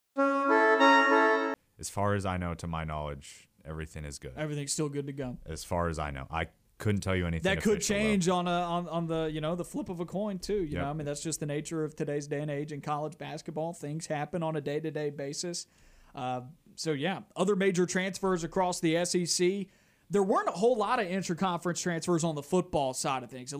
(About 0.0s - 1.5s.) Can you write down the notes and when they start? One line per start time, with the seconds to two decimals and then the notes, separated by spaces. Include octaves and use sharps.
0.18 C#4
0.49 E4 A4
0.80 C#4 A#5
1.11 E4 A4